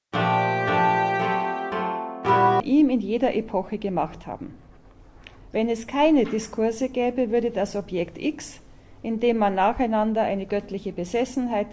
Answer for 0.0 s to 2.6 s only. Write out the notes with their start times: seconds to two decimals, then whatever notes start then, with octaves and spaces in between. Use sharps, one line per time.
0.13 A#2 F3 A3 D4 G4
0.67 A#2 F3 A3 D4
1.19 F#3 A3 C4 F4
1.72 F#3 A3 C4 F4
2.24 A#2 G3 B3 E4 F#4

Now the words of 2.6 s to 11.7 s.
ihm in jeder Epoche gemacht haben. Wenn es keine Diskurse gäbe, würde das Objekt X, in dem man nacheinander eine göttliche Besessenheit,